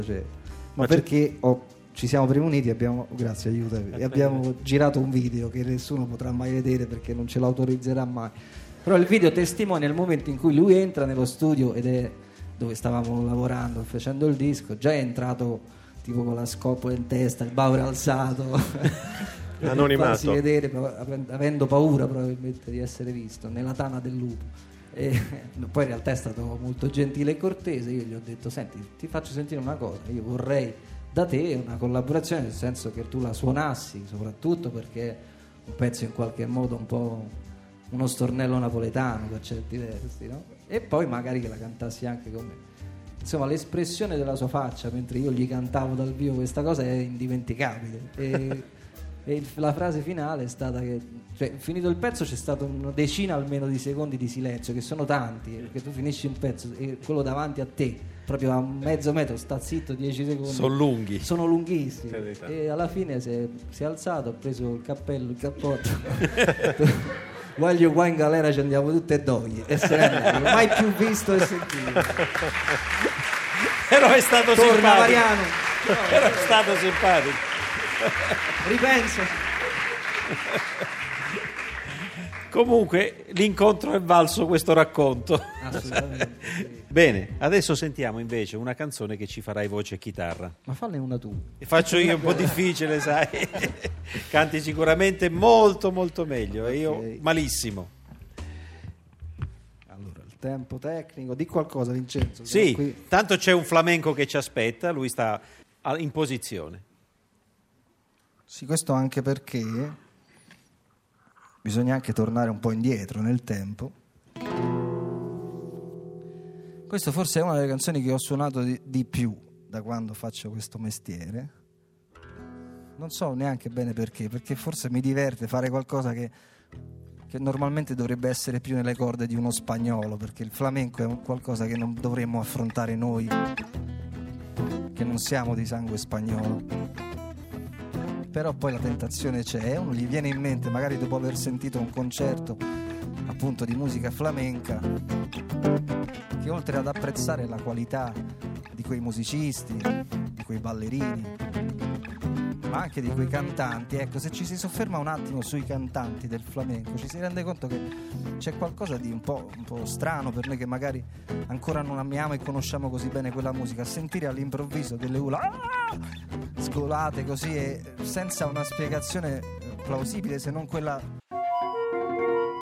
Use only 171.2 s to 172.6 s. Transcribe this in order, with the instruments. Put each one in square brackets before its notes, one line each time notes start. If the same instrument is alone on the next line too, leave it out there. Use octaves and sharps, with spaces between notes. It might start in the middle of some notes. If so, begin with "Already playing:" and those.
[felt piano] F#4 [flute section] F5
[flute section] B5
[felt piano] F#4
[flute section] A#4
[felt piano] F4 [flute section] F5
[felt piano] F#4
[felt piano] F4 [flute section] A#4
[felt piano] F#4
[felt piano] F4 [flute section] B5